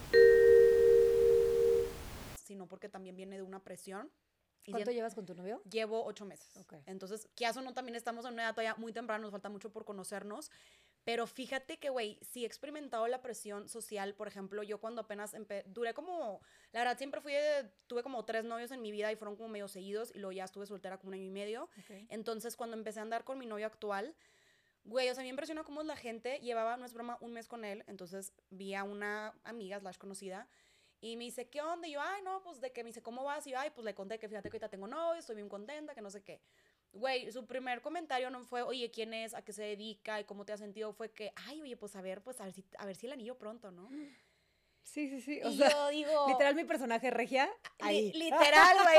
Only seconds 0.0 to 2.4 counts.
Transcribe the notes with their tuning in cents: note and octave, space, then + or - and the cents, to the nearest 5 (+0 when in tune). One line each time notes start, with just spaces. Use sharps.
G4 +0 A#4 +0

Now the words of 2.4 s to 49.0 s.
sino porque también viene de una presión. ¿Cuánto llevas con tu novio? Llevo ocho meses. Ok. Entonces, que o no, también estamos en una edad todavía muy temprana, nos falta mucho por conocernos. Pero fíjate que, güey, sí he experimentado la presión social. Por ejemplo, yo cuando apenas duré como, la verdad, siempre fui, de- tuve como tres novios en mi vida y fueron como medio seguidos y luego ya estuve soltera como un año y medio. Entonces, cuando empecé a andar con mi novio actual, güey, o sea, me impresiona cómo la gente llevaba, no es broma, un mes con él. Entonces, vi a una amiga, slash conocida, y me dice, ¿qué onda? Y yo, ay, no, pues de que me dice, ¿cómo vas? Y yo, ay, pues le conté que fíjate que ahorita tengo novio, estoy bien contenta, que no sé qué. Güey, su primer comentario no fue, oye, ¿quién es? ¿A qué se dedica? ¿Y cómo te has sentido? Fue que, ay, oye, pues a ver, pues a ver si, a ver si el anillo pronto, ¿no? Sí, sí, sí. y yo digo... Literal, mi personaje regia, ahí. literal, güey.